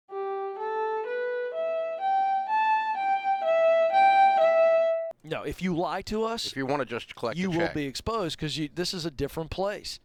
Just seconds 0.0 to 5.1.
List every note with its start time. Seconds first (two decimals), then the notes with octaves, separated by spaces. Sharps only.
0.11 G4
0.59 A4
1.07 B4
1.54 E5
2.01 G5
2.49 A5
2.97 G5
3.44 E5
3.93 G5
4.40 E5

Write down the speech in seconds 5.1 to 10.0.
No, if you lie to us, If you want to just collect you a will check, be exposed because this is a different place.